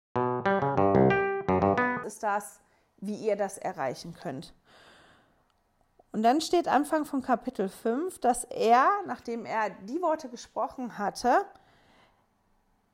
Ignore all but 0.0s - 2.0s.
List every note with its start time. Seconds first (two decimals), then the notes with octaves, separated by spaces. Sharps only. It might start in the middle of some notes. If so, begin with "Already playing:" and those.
0.16 B2
0.46 G3
0.62 C#3
0.77 G2
0.95 C2
1.10 G4
1.49 F#2
1.62 G2
1.78 B3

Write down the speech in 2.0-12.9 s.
ist das, wie ihr das erreichen könnt. Und dann steht Anfang von Kapitel 5, dass er, nachdem er die Worte gesprochen hatte,